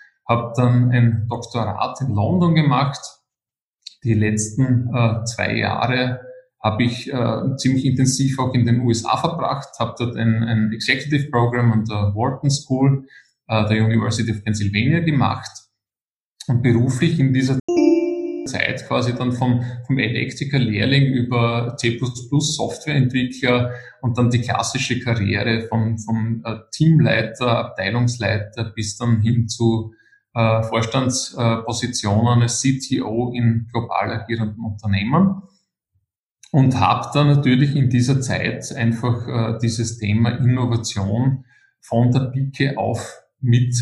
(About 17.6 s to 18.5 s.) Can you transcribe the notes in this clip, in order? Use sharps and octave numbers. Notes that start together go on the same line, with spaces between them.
F4
D4 E4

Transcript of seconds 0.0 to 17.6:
habe dann ein Doktorat in London gemacht. Die letzten äh, zwei Jahre habe ich äh, ziemlich intensiv auch in den USA verbracht, habe dort ein, ein Executive Program an der Wharton School äh, der University of Pennsylvania gemacht und beruflich in dieser